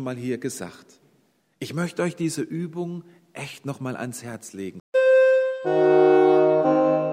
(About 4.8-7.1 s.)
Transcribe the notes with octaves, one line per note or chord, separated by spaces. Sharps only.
C5
D#3 F#4
D#3 C4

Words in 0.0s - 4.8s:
mal hier gesagt, ich möchte euch diese Übung echt noch mal ans Herz legen,